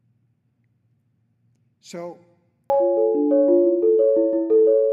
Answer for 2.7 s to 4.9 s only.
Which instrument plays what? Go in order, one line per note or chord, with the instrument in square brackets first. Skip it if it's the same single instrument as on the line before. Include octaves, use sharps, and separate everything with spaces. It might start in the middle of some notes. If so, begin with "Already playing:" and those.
Already playing: [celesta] C#5 G#5
F4
A4
D4
C#5
F4
E4
A4
C#5
E4
E4
A4
C#5